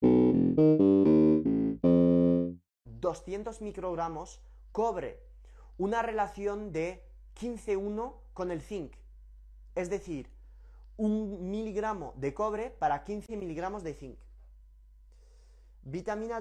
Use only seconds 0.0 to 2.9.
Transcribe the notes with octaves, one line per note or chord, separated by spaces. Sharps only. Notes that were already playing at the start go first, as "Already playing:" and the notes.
B1
F1
D#3
G2
D#2
A1
F2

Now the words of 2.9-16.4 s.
200 microgramos, cobre una relación de 15-1 con el zinc. Es decir, un miligramo de cobre para 15 miligramos de zinc. Vitamina